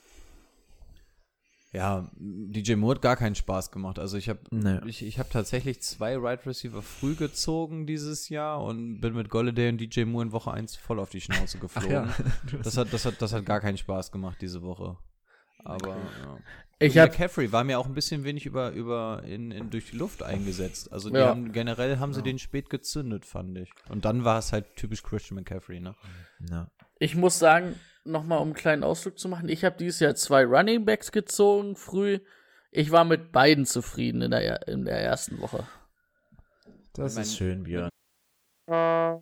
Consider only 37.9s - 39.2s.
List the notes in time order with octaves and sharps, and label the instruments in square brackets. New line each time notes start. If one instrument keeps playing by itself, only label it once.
[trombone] E3